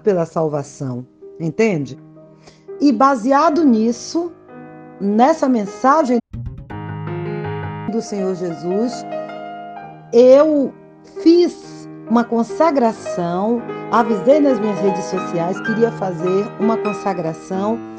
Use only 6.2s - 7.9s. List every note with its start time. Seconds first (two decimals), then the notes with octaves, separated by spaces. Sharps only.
6.33 A#2
6.46 C3
6.58 C#3
6.70 G#2 D#3
6.89 G#2
7.07 F3
7.25 G#3
7.44 G#2
7.63 G#2